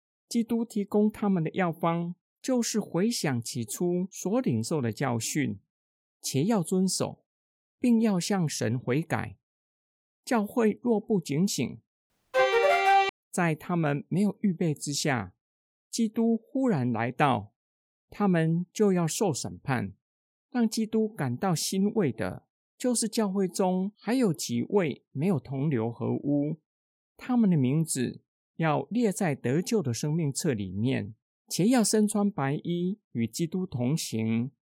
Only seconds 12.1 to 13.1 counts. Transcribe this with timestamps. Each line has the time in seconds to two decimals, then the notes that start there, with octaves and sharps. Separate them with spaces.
12.34 G4 C5
12.52 A#4
12.63 D5
12.69 F5
12.85 G5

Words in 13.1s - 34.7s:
在他们没有预备之下，基督忽然来到，他们就要受审判。让基督感到欣慰的，就是教会中还有几位没有同流合污，他们的名字要列在得救的生命册里面，且要身穿白衣与基督同行。